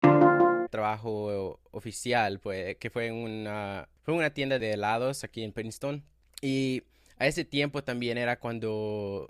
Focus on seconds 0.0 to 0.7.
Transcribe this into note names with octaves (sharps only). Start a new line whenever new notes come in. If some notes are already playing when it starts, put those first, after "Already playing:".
D3 F4
F4
F4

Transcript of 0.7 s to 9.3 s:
trabajo oficial, pues, que fue en una, fue una tienda de helados aquí en Princeton. Y a ese tiempo también era cuando